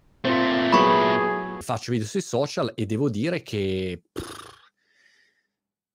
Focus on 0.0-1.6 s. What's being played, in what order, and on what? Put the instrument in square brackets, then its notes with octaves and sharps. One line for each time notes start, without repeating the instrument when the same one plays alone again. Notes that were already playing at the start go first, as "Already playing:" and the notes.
[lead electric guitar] A#2 A3 [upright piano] C4 F4
[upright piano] F#3 B3 E4 [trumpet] G#4 [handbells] B5 C#6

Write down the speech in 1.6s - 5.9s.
faccio video sui social e devo dire che pff,